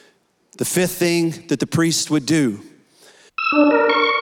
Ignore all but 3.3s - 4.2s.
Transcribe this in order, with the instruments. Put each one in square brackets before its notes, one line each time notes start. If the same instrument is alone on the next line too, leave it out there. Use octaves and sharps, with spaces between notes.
[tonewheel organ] E6
D4
A#4
C#6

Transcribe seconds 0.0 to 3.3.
The fifth thing that the priest would do,